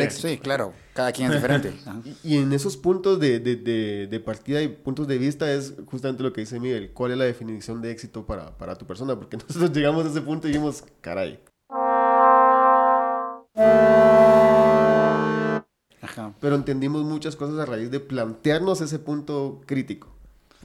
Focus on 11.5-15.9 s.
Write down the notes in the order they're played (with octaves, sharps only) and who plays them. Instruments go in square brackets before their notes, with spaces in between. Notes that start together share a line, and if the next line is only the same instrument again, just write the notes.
[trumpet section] A#3 C4
[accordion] D#2 A3 [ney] E5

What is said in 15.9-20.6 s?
Ajá. Pero entendimos muchas cosas a raíz de plantearnos ese punto crítico.